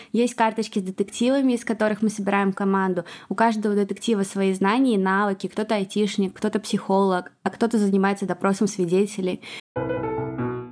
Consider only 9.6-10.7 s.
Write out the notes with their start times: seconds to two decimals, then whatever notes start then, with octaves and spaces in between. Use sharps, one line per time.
9.76 C2 B4
9.89 B4
9.97 C2
10.03 A4
10.17 C2
10.38 B2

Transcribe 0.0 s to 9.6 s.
Есть карточки с детективами, из которых мы собираем команду. У каждого детектива свои знания и навыки. Кто-то айтишник, кто-то психолог, а кто-то занимается допросом свидетелей.